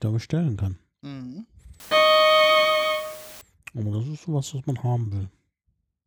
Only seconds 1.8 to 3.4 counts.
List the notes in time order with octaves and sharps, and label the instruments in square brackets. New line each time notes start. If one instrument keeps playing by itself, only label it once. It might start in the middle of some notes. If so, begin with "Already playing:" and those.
[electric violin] D#5 C#6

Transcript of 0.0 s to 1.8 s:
da bestellen kann. Mhm.